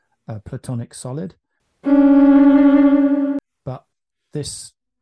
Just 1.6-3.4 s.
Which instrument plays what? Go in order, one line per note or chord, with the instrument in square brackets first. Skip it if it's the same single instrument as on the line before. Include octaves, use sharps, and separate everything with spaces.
[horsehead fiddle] C#4 D4